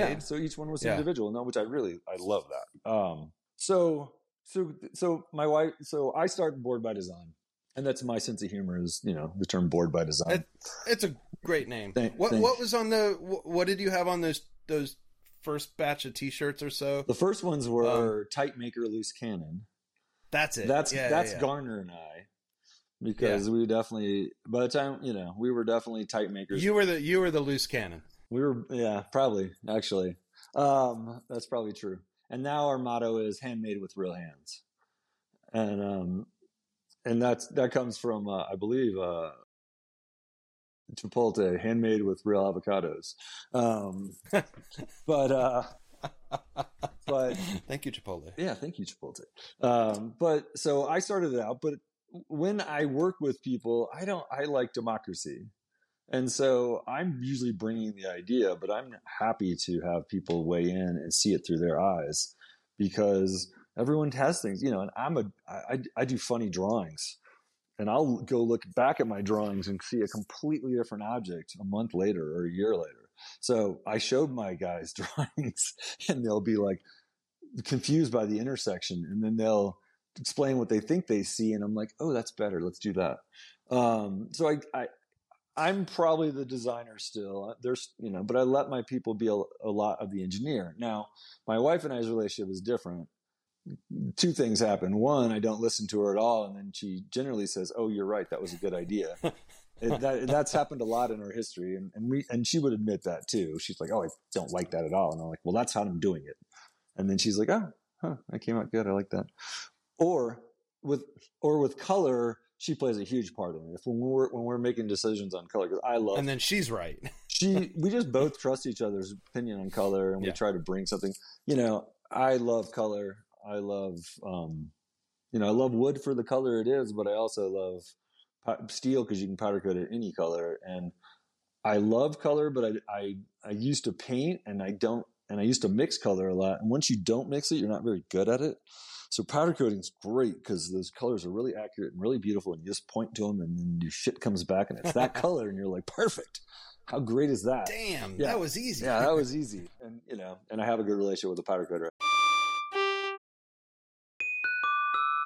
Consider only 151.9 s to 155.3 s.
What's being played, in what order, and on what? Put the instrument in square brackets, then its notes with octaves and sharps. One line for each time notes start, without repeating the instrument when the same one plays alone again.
[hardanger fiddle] D6
G4
[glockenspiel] D#7
F#6
D6
E6